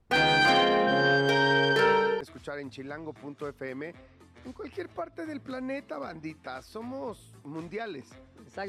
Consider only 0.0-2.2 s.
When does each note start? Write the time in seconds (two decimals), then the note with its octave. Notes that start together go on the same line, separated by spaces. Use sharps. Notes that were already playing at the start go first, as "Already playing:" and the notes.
0.11 C#2 D#3 B3 G5
0.45 F3 G#3 A#3 C4
0.86 C#3 G6
1.29 A#4
1.76 G3 A4 A#4